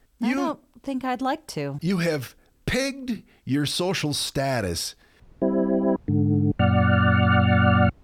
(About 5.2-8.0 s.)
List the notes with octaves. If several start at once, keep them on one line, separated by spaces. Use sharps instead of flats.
G3 C4 E4
G#2 D3
F#2 A#2 D5 F#5 F6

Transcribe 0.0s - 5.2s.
I don't think I'd like to. you have pegged your social status